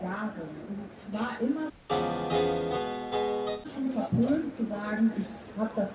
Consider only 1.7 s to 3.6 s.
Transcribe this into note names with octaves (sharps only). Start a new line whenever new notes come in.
E2 C#3 F3 G#3 B3 D5
E2 C#3 F3 G#3 B3 D#5
B2 G#3 B3
B2 G#3 B3
D#5